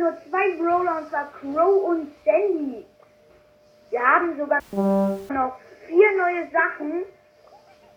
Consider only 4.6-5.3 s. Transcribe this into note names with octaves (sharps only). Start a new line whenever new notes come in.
G3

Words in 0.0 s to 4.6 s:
nur zwei Brawler und zwar Crow und Sandy. Wir haben sogar